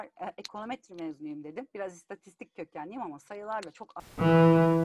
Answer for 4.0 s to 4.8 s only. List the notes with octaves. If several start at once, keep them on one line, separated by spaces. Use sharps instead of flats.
E3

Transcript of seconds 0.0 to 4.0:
e, ekonometri mezunuyum dedim. Biraz istatistik kökenliyim ama sayılarla çok